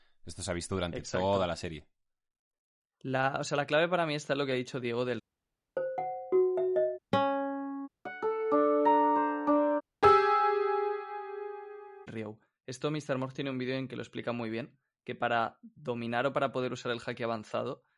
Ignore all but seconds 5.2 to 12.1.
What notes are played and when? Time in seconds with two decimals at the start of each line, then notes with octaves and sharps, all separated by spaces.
5.77 C5
5.98 F#5
6.32 F#4
6.57 E5
6.76 D#5
7.13 C#4
8.05 F#5
8.22 A4
8.51 D4
8.85 A#5
9.16 C5
9.47 D4
10.03 G4 G#4 E6